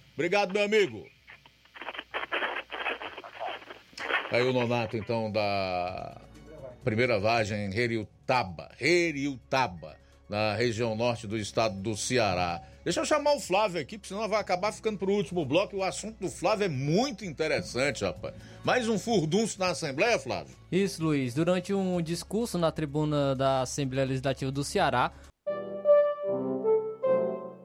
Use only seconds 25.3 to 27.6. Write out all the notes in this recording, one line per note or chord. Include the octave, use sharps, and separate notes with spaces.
E2 B2 G3 D5
D5
E2 C3 G3
A4
C2 C3 F#3 A3 C5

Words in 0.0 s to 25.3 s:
Obrigado, meu amigo. Aí o Nonato, então, da primeira vagem em Heriutaba. Heriutaba na região norte do estado do Ceará. Deixa eu chamar o Flávio aqui, porque senão vai acabar ficando pro último bloco. E o assunto do Flávio é muito interessante, rapaz. Mais um furdunço na Assembleia, Flávio? Isso, Luiz. Durante um discurso na tribuna da Assembleia Legislativa do Ceará,